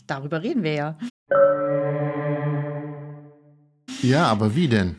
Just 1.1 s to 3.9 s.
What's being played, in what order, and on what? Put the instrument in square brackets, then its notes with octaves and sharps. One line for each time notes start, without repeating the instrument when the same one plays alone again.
[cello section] D3 [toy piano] C#5 E6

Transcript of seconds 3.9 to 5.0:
Ja, aber wie denn?